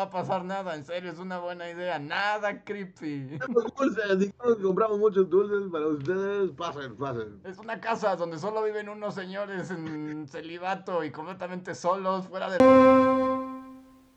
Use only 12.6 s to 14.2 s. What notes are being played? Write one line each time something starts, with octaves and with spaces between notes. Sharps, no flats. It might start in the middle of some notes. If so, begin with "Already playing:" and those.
Already playing: C4